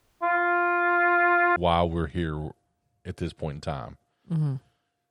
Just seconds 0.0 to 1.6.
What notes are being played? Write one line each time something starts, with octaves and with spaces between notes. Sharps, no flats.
F4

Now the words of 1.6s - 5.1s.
why we're here at this point in time,